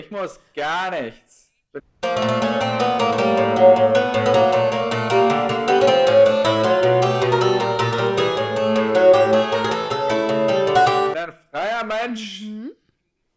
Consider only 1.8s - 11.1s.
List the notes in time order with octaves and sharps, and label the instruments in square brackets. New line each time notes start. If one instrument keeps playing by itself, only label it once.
[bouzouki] F3 A#3
A3
A#2
A3
A3 C#4
A#2 C4
E3 B3
A2 A#3
A3
G3 A#3
A2
F#3
A2
A3 B3
A2
B3
F#3 A#3
A#2 A3
A3 A#3
A#2 A3
G3 A#3
D3
D3 A#3
G3 B3
C#4
F3 C4
A2 C#4
A3 D4
A2 E4
F#3 F4
B2
A3 G4
B2
A#4
G3 A4
A#2 A#4
A#2 A4
A#4
G3
E3 G#4
A2
A3
A2
F#3 F#4
A2 G4
A3 G#4
A2 A#4
G#4
E3 A4
C#3 A4
A3 E4
C#3
G3 A4
D3
F#4
D3 G4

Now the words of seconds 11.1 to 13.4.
bin ein freier Mensch. Mhm.